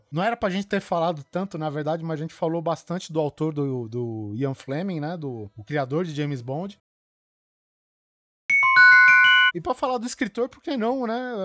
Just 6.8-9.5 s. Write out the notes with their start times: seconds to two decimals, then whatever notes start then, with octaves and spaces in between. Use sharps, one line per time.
8.50 C#7
8.63 C6
8.76 F#6
8.92 C7
9.08 D7
9.24 F#7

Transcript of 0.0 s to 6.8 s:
Não era pra gente ter falado tanto, na verdade, mas a gente falou bastante do autor do, do Ian Fleming, né? Do o criador de James Bond.